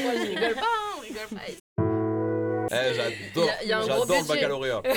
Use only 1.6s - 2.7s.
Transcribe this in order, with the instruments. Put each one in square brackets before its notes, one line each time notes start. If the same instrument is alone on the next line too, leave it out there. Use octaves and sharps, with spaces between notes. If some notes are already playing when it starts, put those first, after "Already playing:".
[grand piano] A2 [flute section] F#4
[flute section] B4
F#4